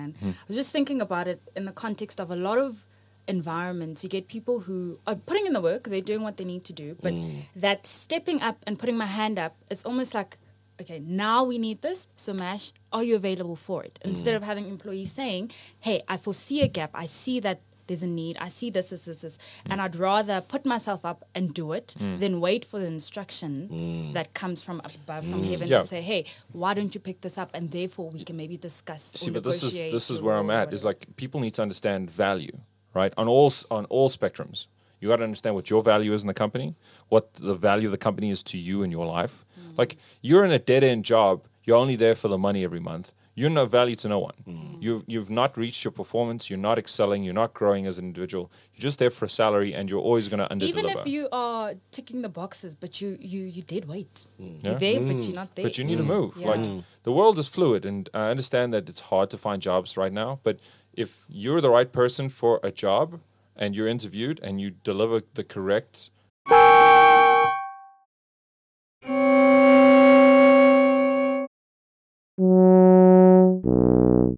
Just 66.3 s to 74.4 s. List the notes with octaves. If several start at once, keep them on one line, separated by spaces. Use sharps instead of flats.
A#4 G5 G#5 C#6 E6
C4 C#5
F#3
B1